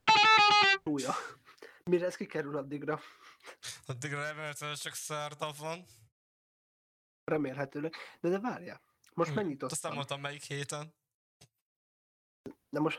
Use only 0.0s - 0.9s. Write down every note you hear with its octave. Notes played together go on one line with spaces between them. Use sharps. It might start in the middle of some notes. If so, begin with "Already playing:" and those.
A4
G#4
A4
G#4
G#4
G4